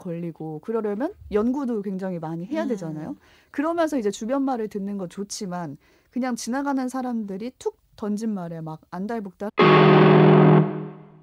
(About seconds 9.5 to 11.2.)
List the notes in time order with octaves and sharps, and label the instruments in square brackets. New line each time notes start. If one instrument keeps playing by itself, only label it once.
[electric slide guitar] D#3 G3 G#3 F#4 G#4